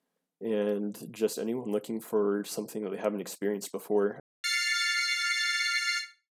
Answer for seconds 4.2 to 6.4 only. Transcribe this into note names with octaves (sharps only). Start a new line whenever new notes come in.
F6 A6 C7 C#7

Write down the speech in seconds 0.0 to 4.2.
and just anyone looking for something that they haven't experienced before.